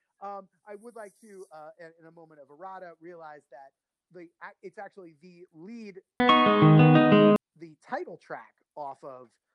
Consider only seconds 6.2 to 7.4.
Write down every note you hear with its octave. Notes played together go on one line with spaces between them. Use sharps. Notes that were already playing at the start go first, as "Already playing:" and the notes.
Already playing: B3
D#4 C#6
G#3
D#3
B3
D#4
G#3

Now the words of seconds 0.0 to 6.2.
Um, I would like to, uh, in, a moment of errata, realize that the it's actually the lead,